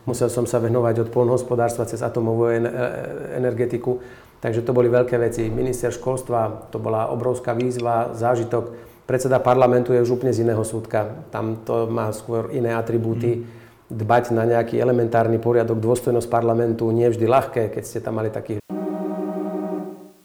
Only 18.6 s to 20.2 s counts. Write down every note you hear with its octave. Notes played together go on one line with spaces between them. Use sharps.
F#3 G3 D#4